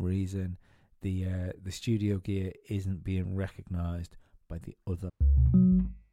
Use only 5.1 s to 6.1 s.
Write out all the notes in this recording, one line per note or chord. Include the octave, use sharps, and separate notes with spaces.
C#2
B2
F#3
G#1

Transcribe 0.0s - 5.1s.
reason the uh, the studio gear isn't being recognized by the other